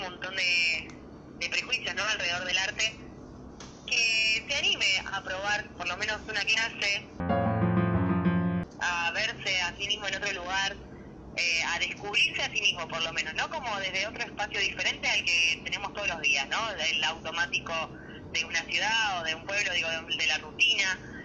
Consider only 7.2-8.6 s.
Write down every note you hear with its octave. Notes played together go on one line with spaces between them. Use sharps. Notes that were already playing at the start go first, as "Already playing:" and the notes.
Already playing: F2
A2 C#5 F5
A2
F3
F3
F#2
F3
F3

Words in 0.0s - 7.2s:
un montón de, de prejuicios ¿no? alrededor del arte, que se anime a probar por lo menos una clase,